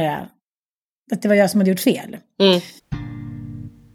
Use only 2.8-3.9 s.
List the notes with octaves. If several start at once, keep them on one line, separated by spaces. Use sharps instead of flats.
G1 A#2 A#3 D4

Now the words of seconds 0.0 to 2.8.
här, att det var jag som hade gjort fel. Mm.